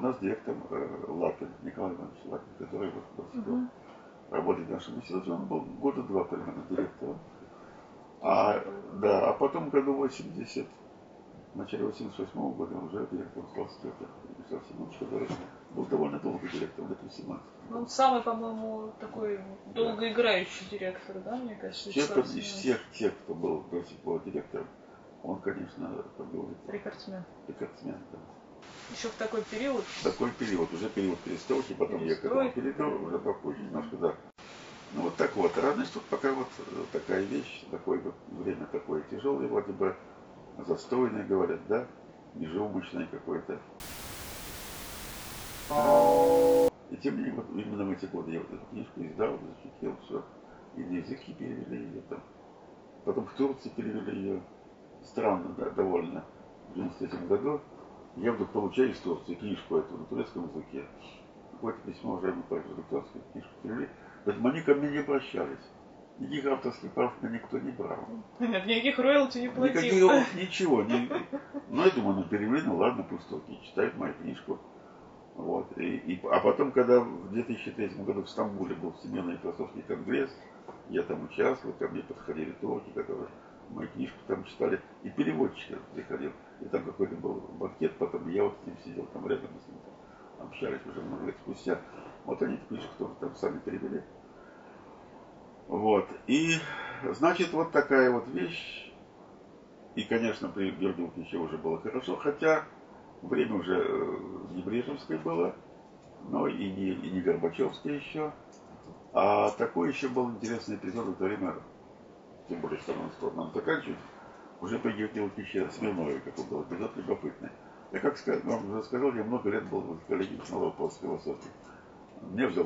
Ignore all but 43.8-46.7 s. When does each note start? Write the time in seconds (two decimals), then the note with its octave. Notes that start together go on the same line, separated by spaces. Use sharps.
45.70 D3
45.77 A#2
45.84 C#3
45.91 E3